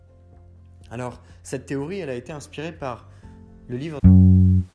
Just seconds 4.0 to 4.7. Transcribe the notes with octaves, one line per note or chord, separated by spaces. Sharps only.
F#2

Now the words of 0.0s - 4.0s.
Alors, cette théorie, elle a été inspirée par le livre